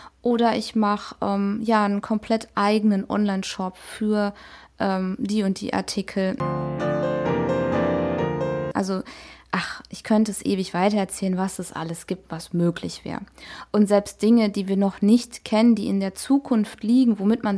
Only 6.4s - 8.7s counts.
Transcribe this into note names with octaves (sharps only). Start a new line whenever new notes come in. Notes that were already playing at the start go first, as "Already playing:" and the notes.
Already playing: D2 D3 F3 C4 C6
D2 D3 F3 C4 D5
C5
F2 C3 E3 A#3 D4 A#4
C5
F2 C3 E3 A#3 D4 D5
D2 D3 F3 A#4
C5